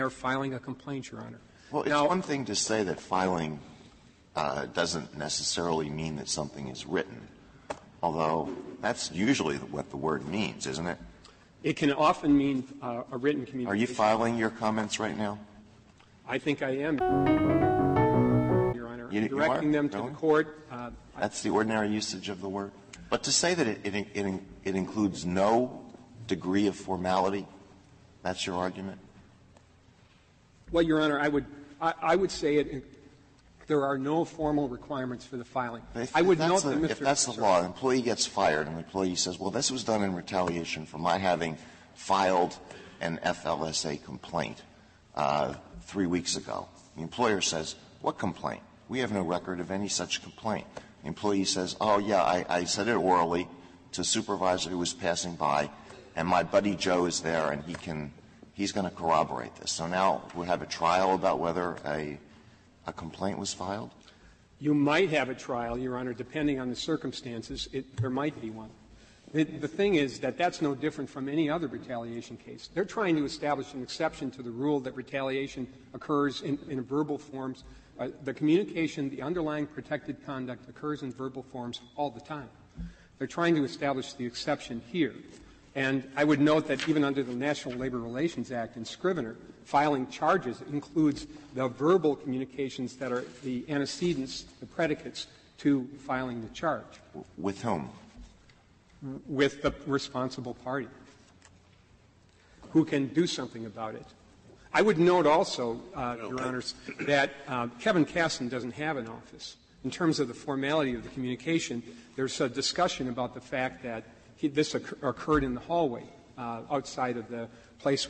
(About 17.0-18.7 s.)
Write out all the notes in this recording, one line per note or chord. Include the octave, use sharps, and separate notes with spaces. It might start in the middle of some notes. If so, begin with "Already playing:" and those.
Already playing: F#4
F#2 C#3
G#1 D#4
D#4
F#2 C#3
E4
G#1 F#4
F#2 C#3
B1 A4
B2 F#3 B3
B1
B2 F#3 B3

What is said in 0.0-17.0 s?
are filing a complaint, Your Honor. Well, it's now, one thing to say that filing uh, doesn't necessarily mean that something is written, although that's usually what the word means, isn't it? It can often mean uh, a written communication. Are you filing your comments right now? I think I am,